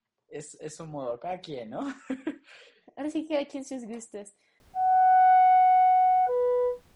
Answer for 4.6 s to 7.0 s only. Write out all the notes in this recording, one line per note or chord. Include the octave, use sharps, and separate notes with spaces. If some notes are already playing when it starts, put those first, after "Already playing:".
F#5
B4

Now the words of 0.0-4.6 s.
es, es un modo cada quien, ¿no? Ahora sí que hay quien sus gustos.